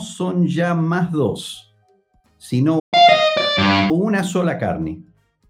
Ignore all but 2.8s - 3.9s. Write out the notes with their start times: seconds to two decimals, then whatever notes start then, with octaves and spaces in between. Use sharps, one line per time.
2.94 F5
3.09 D#5
3.37 D5
3.58 G2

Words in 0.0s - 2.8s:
son ya más dos, sino